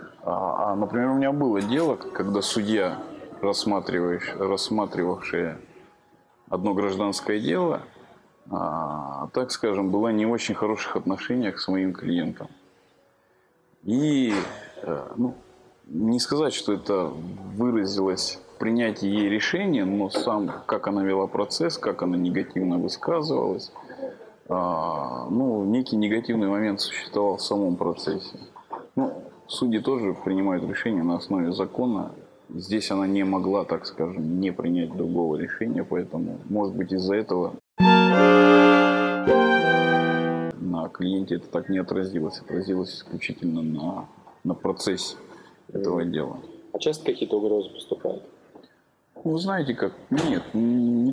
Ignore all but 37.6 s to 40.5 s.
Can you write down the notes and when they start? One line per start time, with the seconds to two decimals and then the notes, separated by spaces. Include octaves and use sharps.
37.80 F#3 A#3 A#4 A5
38.13 D4 G#4 C5 F5
39.27 A#3 G4 A#4 C5 G5
39.63 E3 B3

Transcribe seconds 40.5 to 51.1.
на клиенте это так не отразилось. Отразилось исключительно на, на процессе этого дела. А часто какие-то угрозы поступают? Вы знаете как? Нет, не